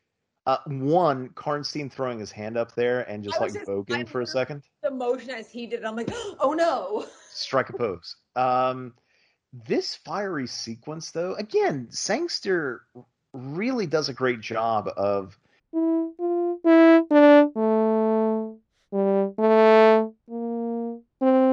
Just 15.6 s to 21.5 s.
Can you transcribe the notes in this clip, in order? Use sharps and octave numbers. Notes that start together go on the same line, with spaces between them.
E4
F4
E4
D4
A3
G3
A3
A#3
C4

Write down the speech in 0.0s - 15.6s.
uh, one, Karnstein throwing his hand up there and just like just- voguing for a second, The motion as he did, I'm like, oh no. strike a pose. Um, this fiery sequence, though, again, Sangster really does a great job of